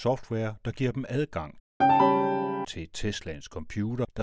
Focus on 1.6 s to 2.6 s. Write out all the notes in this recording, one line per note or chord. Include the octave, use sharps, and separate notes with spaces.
C#3 G5
A5
G3 C#4 B5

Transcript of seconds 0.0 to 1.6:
software, der giver dem adgang